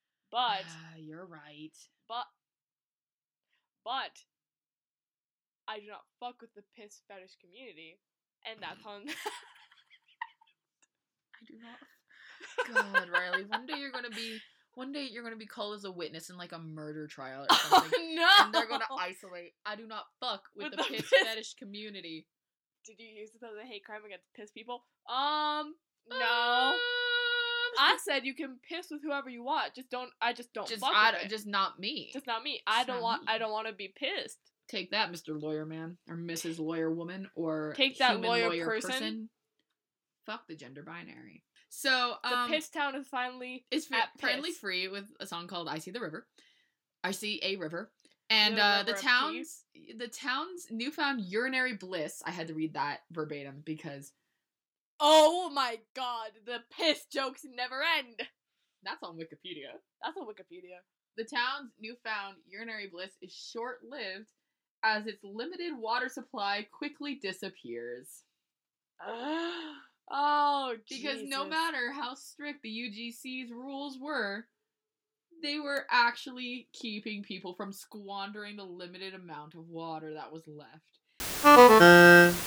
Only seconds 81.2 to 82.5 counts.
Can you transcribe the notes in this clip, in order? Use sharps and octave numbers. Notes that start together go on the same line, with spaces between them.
D4
B3
A3
F3